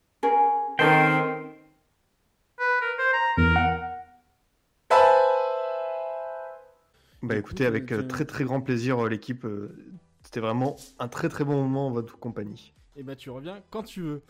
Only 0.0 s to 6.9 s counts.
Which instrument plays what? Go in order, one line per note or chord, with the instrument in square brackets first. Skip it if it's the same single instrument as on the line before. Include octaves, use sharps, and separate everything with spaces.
[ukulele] C#4 G#4 A#4
[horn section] D#3 [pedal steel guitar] C4 C5 G5 [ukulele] C#4 A4 B4
[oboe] B4
A#4
C5
A#5
[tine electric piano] E2 [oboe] A#4
[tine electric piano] F#5
[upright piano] B4 C5 E5 G#5 A5 B5